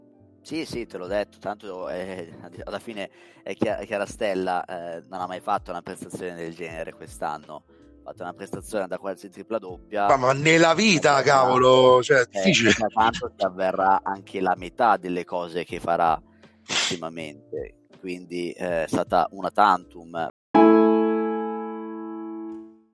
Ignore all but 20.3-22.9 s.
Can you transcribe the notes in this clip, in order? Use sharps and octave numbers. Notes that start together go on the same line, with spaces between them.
A3 E4 G#5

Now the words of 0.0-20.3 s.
Sì, sì, te l'ho detto, tanto eh, alla fine è Chiarastella eh, non ha mai fatto una prestazione del genere quest'anno, ha fatto una prestazione da quasi tripla doppia. Ma, ma nella vita, cavolo, cioè, è difficile. Tanto che avverrà anche la metà delle cose che farà prossimamente quindi eh, è stata una tantum.